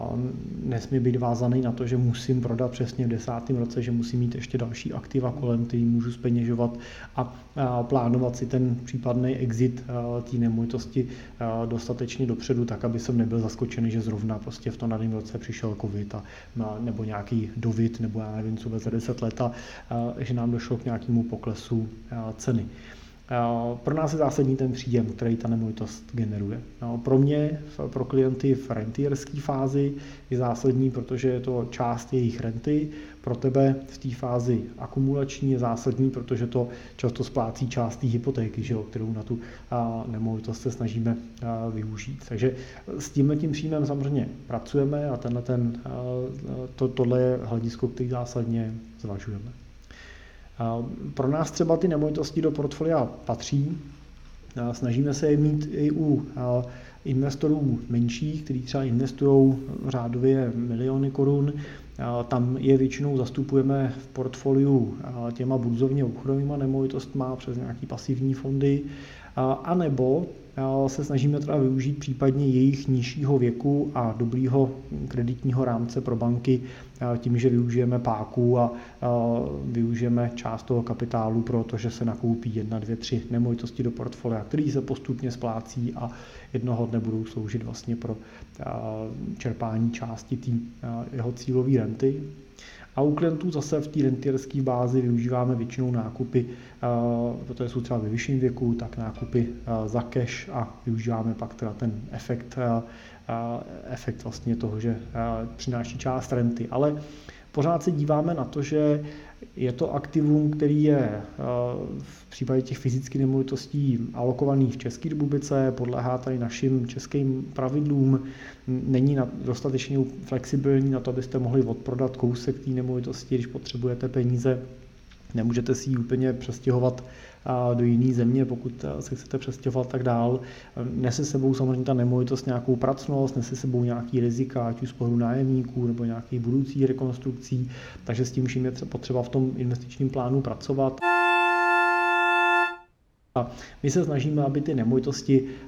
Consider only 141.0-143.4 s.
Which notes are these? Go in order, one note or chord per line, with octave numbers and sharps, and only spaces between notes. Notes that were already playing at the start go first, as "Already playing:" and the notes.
F4 A5